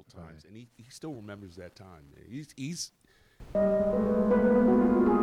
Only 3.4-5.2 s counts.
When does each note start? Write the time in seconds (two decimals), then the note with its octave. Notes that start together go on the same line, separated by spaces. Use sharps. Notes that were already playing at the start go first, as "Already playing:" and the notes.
3.55 G3 D#5
3.79 G#3
3.93 A3 B4
4.05 G#3
4.31 A#3 B4
4.55 B3
4.68 F#4
4.81 F4
5.06 G#4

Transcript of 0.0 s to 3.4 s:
times, and he, he still remembers that time. He's he's